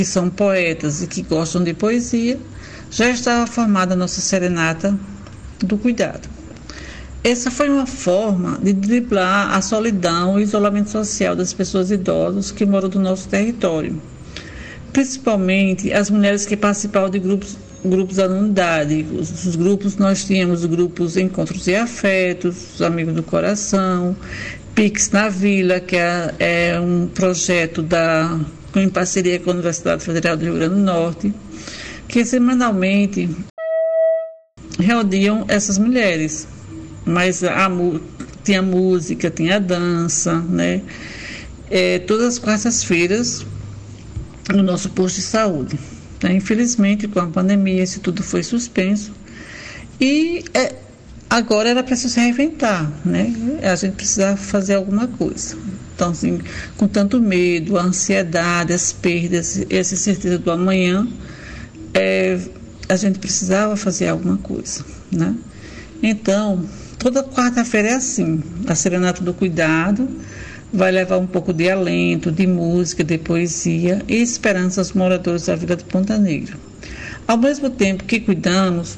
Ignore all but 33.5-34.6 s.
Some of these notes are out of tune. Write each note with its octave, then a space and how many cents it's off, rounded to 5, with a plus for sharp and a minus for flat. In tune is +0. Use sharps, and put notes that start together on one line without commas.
E5 -30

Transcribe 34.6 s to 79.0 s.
reuniam essas mulheres. Mas a, tinha música, tinha dança, né? É, todas as quartas-feiras no nosso posto de saúde. Né? Infelizmente, com a pandemia, isso tudo foi suspenso. E é, agora era preciso se reinventar, né? A gente precisava fazer alguma coisa. Então, assim, com tanto medo, a ansiedade, as perdas, essa incerteza do amanhã, é, a gente precisava fazer alguma coisa, né? Então, toda quarta-feira é assim, a Serenata do Cuidado vai levar um pouco de alento, de música, de poesia e esperança aos moradores da Vila de Ponta Negra. Ao mesmo tempo que cuidamos,